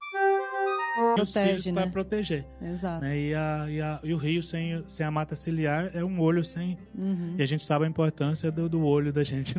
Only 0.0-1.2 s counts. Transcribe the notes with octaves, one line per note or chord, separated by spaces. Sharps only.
D6
G4
C5
G4
D#6
A#5
A#3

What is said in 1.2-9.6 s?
protege, os cílios né? para proteger. Exato. Né? E, a, e, a, e, o rio sem, sem a mata ciliar é um olho sem. Uhum. E a gente sabe a importância do, do olho da gente,